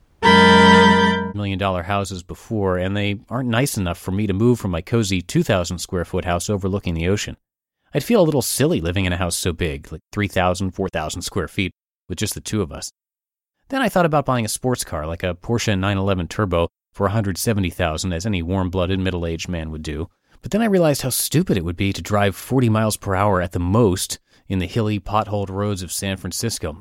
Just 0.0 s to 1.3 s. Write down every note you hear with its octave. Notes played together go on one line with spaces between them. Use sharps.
F#2 G#3 A#4 B5 G6 A6